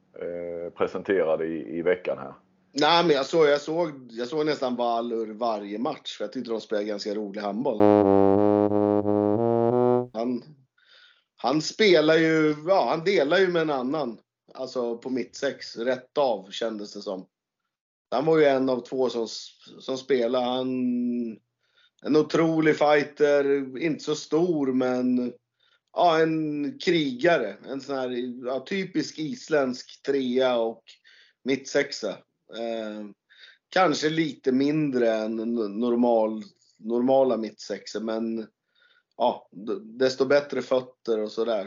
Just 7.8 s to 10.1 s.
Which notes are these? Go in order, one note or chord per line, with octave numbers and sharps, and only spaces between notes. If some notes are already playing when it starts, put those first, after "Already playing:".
Already playing: G#2
G2
G#2
G#2
G#2
A#2
B2